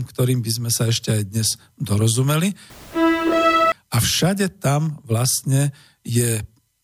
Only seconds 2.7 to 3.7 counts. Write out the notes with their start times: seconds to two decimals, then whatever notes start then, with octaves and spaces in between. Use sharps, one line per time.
2.95 E4
3.31 E5